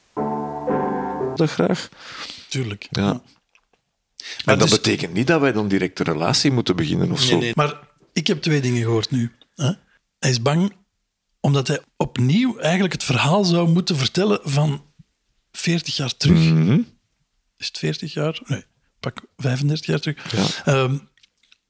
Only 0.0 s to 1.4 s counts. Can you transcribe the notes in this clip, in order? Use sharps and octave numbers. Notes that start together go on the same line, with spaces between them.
D2 D3 A3
D2 D3 G3 C4
C3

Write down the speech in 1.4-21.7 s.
dat graag. Tuurlijk. Ja. Maar Maar dat dus- betekent niet dat wij dan direct een relatie moeten beginnen of zo. Nee, nee. Maar ik heb twee dingen gehoord nu. Hè? Hij is bang omdat hij opnieuw eigenlijk het verhaal zou moeten vertellen van 40 jaar terug. Mhm. Is het 40 jaar? Nee, pak 35 jaar terug. Ja. Ehm,